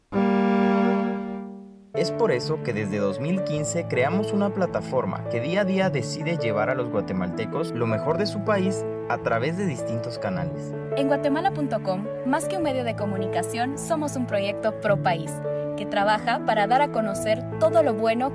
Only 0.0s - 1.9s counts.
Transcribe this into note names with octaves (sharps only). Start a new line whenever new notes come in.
G3 A#3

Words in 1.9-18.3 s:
Es por eso que desde 2015 creamos una plataforma que día a día decide llevar a los guatemaltecos lo mejor de su país a través de distintos canales. En guatemala.com, más que un medio de comunicación, somos un proyecto pro país que trabaja para dar a conocer todo lo bueno